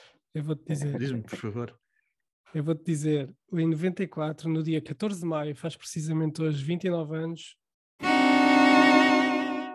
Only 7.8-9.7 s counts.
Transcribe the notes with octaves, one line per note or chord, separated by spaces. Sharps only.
C4 D4 D#4 F#4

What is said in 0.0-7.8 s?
Eu vou-te dizer. Diz-me, por favor. Eu vou-te dizer, em 94, no dia 14 de maio, faz precisamente hoje 29 anos,